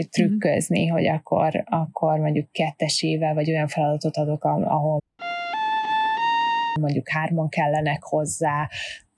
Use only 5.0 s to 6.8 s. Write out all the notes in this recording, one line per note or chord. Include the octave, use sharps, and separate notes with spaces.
F5
A5
A5
A#5